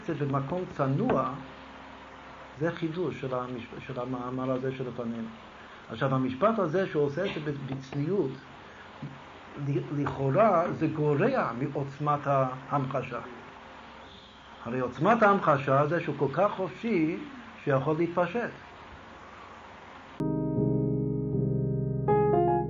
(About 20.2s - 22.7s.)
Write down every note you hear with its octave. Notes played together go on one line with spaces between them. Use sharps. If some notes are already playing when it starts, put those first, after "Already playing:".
Already playing: C2 C3 D#3 G#3 D#4 D#5
C2 C3 D#3 G#3
C2 C3 D#3 G#3
C2 C3 D#3 G#3 G#4 G#5
F4 F5
G#5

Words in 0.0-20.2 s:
זה במקום צנוע, זה חידוש של, המשפ... של המאמר הזה שלפנינו. עכשיו, המשפט הזה שהוא עושה את זה בצניעות, לכאורה זה גורע מעוצמת ההמחשה. הרי עוצמת ההמחשה זה שהוא כל כך חופשי שיכול להתפשט.